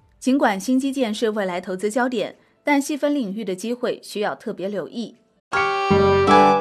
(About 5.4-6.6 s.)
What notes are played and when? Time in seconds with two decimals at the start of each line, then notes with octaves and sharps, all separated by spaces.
5.53 G4 C#5 F6 C#7
5.90 F#1 G3
6.27 D3 G3 B4 E5 G#5 D6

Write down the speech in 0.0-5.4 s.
尽管新基建是未来投资焦点，但细分领域的机会需要特别留意。